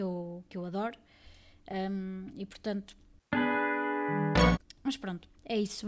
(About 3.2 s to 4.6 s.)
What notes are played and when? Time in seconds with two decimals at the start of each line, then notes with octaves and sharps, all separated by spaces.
3.33 B3 D4 G#4 B4 A5
4.08 D#3 G3
4.35 A#1 F3 A#3 B3 D4 D5 C#6